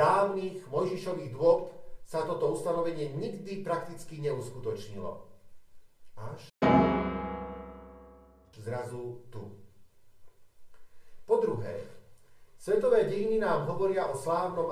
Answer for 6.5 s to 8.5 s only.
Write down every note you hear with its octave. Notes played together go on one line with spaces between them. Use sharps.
C2 F#2 E3 G#3 A#3 B3